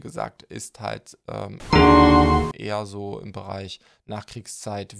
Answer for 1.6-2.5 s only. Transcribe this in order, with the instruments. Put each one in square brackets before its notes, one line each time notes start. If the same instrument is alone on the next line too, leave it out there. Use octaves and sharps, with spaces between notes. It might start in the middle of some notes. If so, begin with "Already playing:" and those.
[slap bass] D#2 D3 [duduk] D4 [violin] F#4 C6 [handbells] G#4 A#5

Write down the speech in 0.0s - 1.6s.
gesagt, ist halt ähm,